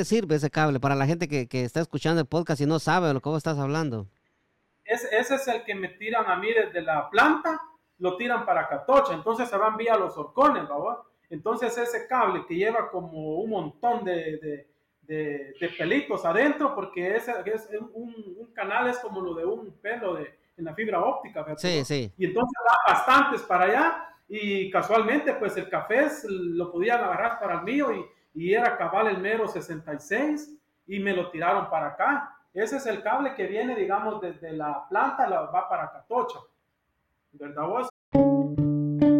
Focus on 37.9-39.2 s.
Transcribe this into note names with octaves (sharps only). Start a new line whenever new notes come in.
D3 C#4
D3
D4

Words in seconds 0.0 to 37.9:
sirve ese cable? Para la gente que, que está escuchando el podcast y no sabe de lo que vos estás hablando. Es, ese es el que me tiran a mí desde la planta, lo tiran para Catocha, entonces se van vía los horcones, ¿verdad? Entonces ese cable que lleva como un montón de, de, de, pelitos adentro, porque ese es un, un, canal es como lo de un pelo de, en la fibra óptica. ¿verdad? Sí, sí. Y entonces va bastantes para allá y casualmente pues el café lo podían agarrar para el mío y, y era cabal el mero 66 y me lo tiraron para acá. Ese es el cable que viene, digamos, desde la planta, la, va para Catocha. ¿Verdad vos?